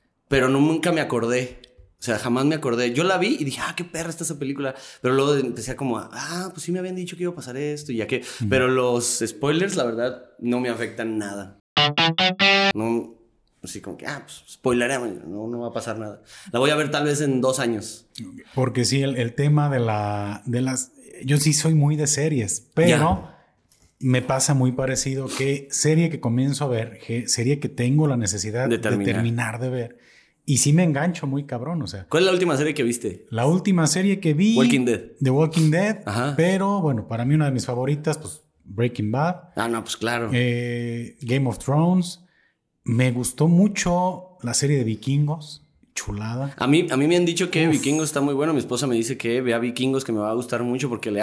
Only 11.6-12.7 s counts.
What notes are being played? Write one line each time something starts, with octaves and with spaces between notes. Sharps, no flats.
D3
E3
F#3
G3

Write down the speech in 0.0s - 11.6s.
pero no, nunca me acordé. O sea, jamás me acordé. Yo la vi y dije, ah, qué perra está esa película. Pero luego empecé a como, ah, pues sí me habían dicho que iba a pasar esto y ya que. Pero los spoilers, la verdad, no me afectan nada.